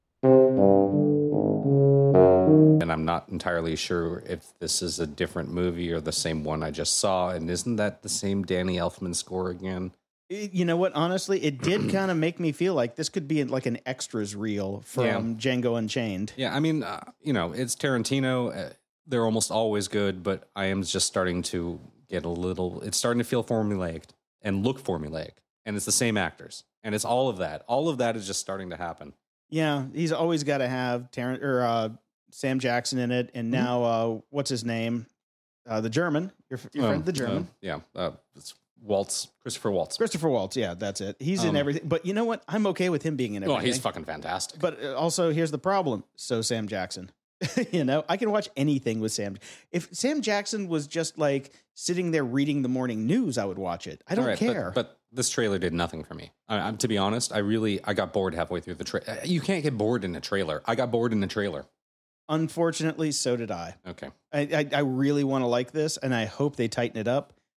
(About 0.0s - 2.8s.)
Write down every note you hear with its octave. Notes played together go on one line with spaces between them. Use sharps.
C3
G2
D3
G#1
C#3
F#2
D#3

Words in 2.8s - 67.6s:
And I'm not entirely sure if this is a different movie or the same one I just saw. And isn't that the same Danny Elfman score again? It- you know what? Honestly, it did kind of make me feel like this could be like an extras reel from Yeah. Django Unchained. Yeah, I mean, uh, you know, it's Tarantino. Uh, they're almost always good, but I am just starting to get a little. It's starting to feel formulaic and look formulaic, and it's the same actors, and it's all of that. All of that is just starting to happen. Yeah, he's always got to have Terrence or uh, Sam Jackson in it, and now uh, what's his name? Uh, the German, your, your Um, friend, the German, uh, yeah, uh, it's Waltz, Christopher Waltz. Christopher Waltz. Yeah, that's it. He's in Um, everything. But you know what? I'm okay with him being in Oh, everything. he's fucking fantastic. But uh, also, here's the problem. So Sam Jackson. you know, I can watch anything with Sam. If Sam Jackson was just like sitting there reading the morning news, I would watch it. I don't right, but- care. But, this trailer did nothing for me. I, I'm to be honest, I really I got bored halfway through the trailer. Uh, you can't get bored in a trailer. I got bored in the trailer. Unfortunately, so did I. Okay. I, I, I really want to like this, and I hope they tighten it up.